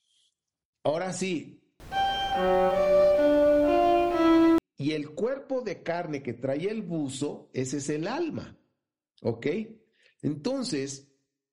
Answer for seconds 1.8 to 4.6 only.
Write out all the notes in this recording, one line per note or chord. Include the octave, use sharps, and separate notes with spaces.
G5
F#3
D5
D4
F4
E4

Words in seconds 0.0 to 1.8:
Ahora sí,